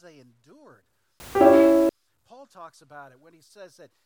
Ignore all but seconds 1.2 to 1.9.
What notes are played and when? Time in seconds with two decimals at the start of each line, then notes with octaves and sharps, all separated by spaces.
1.35 G4
1.41 C#4 E4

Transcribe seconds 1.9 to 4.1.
Paul talks about it when he says that